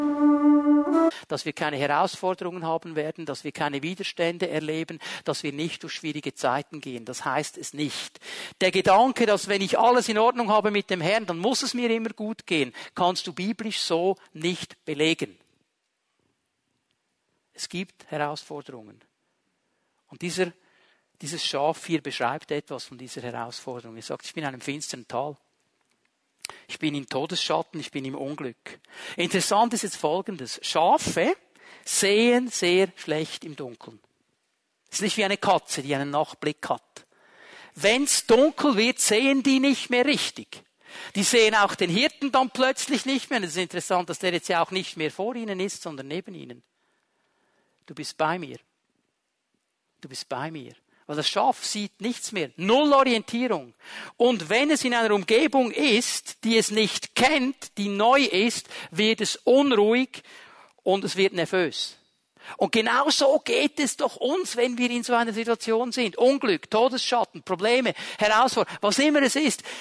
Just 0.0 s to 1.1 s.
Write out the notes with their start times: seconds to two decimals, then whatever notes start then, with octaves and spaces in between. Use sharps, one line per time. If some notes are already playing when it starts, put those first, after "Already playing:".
Already playing: D4
0.87 F#4
0.91 E4